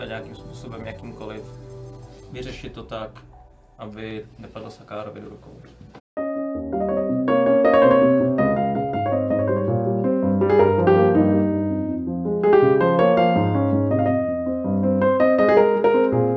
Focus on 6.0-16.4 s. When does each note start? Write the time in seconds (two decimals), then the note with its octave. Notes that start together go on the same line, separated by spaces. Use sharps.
6.17 C#4 D#5
6.36 C#4
6.54 D#2
6.73 G3 F5
6.80 D#5
6.89 C4 C#5
6.97 D#5
7.09 C3
7.28 A#3 C#5
7.46 C#4 C#5
7.64 A#3 D#5
7.73 C#5
7.82 C3 C5
7.91 C#5
8.01 C3
8.20 C3
8.38 C#2 D#5
8.56 C#2 F5
8.75 C#3 F5
8.93 G#2 F5
9.06 C#5
9.12 C4 D#5
9.30 G#2 D#5
9.39 C#5
9.47 G3 C5
9.56 C#5
9.68 A#2
9.86 G3
10.04 C4
10.23 G2
10.41 G3
10.50 G#4
10.59 G2 A#4
10.78 F3
10.87 G4
10.96 A#3
11.15 G2 D#4
11.33 G3
11.52 G2
11.70 F2
11.89 F2
12.07 F3
12.25 G#3
12.43 G#3 G#4
12.53 G4
12.62 C#3
12.80 F3 C5
12.99 A#3 C#5
13.17 F3 F5
13.36 G#2
13.55 C#4
13.73 G#2
13.91 C3 D#5
13.99 F5
14.06 F2 D#5
14.28 F2
14.46 C4
14.64 G2
14.83 C4
15.01 C4 C5
15.20 C4 D#5
15.38 G#3 D#5
15.49 G#4
15.57 G#3 A#4
15.75 G#3
15.84 A#4
15.94 C4
16.12 A#2 G#4